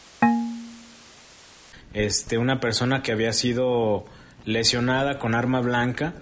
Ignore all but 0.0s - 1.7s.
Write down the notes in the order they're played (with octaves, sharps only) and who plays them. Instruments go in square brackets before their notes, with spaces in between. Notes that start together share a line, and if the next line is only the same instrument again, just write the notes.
[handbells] A#3 G#5 A#6